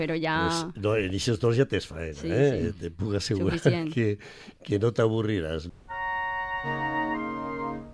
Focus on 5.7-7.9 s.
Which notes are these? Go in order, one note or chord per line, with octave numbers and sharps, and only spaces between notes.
C#5 F#5 A#5
C#3 A#3 D#4
A#4 C6